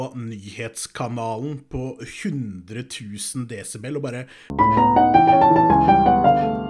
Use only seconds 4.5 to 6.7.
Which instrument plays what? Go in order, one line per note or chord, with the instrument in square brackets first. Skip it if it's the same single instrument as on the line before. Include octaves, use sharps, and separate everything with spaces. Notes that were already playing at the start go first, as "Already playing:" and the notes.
Already playing: [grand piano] C#2
[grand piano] A2 [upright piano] B5
[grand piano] B3 [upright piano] A#5
[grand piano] D#4 [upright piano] F#5
[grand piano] E3 [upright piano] G5
[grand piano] C#4 [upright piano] G5
[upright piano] A5
[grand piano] E3
[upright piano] A5
[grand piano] C#2 [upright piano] G#5
[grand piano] G3 [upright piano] G5
[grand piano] B3 [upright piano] F#5
[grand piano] D3 [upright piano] F5
[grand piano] A3